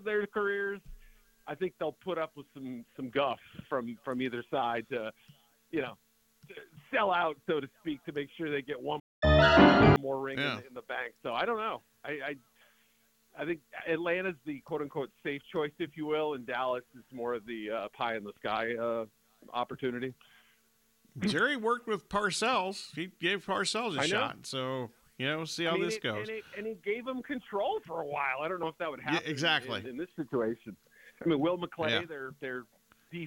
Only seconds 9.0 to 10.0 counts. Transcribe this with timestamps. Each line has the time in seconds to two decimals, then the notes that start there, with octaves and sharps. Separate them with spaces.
9.22 D2 D#5 A6
9.39 E5 A#5 F6 F#6 G#6
9.57 G3 B3 C#4 D4 F4
9.68 F6
9.80 G#1 D2 A2 G4 G#4 D7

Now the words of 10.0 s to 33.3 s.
more ring Yeah. in, in the bank. So I don't know. I, I I think Atlanta's the quote unquote safe choice, if you will, and Dallas is more of the uh, pie in the sky uh, opportunity. Jerry worked with Parcells. He gave Parcells a I know. shot. So, you know, we'll see how I mean, this it- goes. And, it, and he gave him control for a while. I don't know if that would happen exactly. in, in this situation. I mean, Will McClay, Yeah. their their de